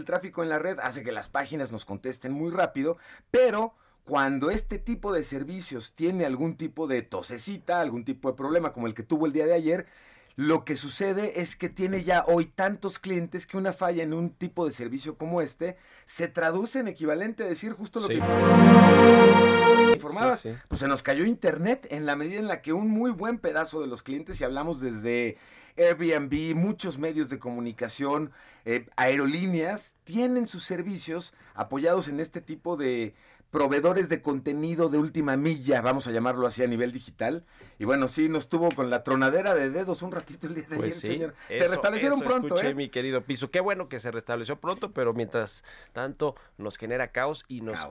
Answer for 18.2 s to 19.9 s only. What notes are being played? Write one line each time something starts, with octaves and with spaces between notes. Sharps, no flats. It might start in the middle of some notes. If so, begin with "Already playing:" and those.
Already playing: G2 F3 A#3
A#4